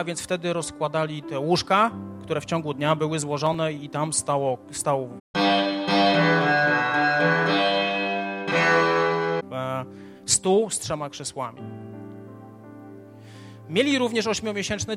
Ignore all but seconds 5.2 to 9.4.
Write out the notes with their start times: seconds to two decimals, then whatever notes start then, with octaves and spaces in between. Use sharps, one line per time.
5.35 G2 G3
5.88 G2 G3
6.14 E2 E3
6.41 D3
6.67 B2
6.94 D3
7.20 E2 E3
7.46 G2 G3
8.48 G3
8.52 E2 E3